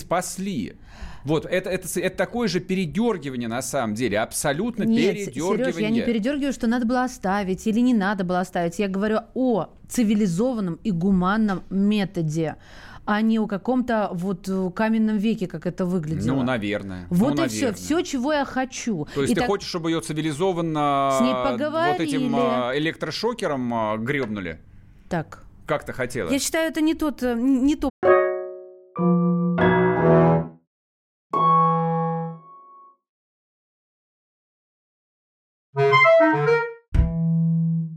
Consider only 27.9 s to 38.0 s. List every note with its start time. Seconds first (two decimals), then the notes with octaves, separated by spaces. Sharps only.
28.03 F#4 C#5 D#5
28.96 F3 B4 D6
29.58 B1 B2 G#6
29.97 E2 E3 G#5
31.33 E3 C#6
35.76 C#3
35.92 C6
36.04 E5
36.20 D#4
36.33 D3
36.47 A#4
36.94 E3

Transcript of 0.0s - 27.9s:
спасли. Вот, это, это, это такое же передергивание на самом деле, абсолютно Нет, передергивание. Сереж, я не передергиваю, что надо было оставить или не надо было оставить. Я говорю о цивилизованном и гуманном методе а не о каком-то вот каменном веке, как это выглядело. Ну, наверное. Вот ну, и наверное. все. Все, чего я хочу. То есть и ты так... хочешь, чтобы ее цивилизованно с ней поговорили. вот этим а, электрошокером гребнули? Так, как ты хотела? Я считаю, это не, тот, э, не то